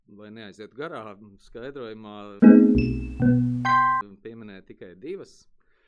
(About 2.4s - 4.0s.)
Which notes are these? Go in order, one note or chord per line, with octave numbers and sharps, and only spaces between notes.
A3 B3 C4 D#4 G#4
B1 E7
B2 B3
G5 C6 G6 B6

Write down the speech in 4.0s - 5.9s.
pieminēt tikai divas